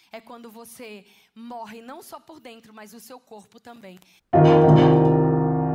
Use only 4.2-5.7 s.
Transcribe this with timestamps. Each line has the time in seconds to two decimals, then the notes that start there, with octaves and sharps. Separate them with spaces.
4.33 F2 D#3 F4
4.64 C2 C3 D#3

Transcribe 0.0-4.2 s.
É quando você morre não só por dentro, mas o seu corpo também